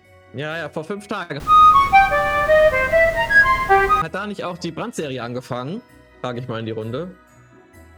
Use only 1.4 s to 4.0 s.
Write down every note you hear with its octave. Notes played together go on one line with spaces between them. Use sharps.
D#6
C#6
G5
D5
D#5
C5
E5
A#5
G#6
C6
G4
D#6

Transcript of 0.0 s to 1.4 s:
Ja, ja, vor fünf Tagen.